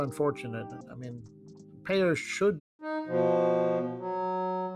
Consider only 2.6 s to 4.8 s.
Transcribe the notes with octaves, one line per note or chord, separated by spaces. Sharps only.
D#4
B2 F3
F#3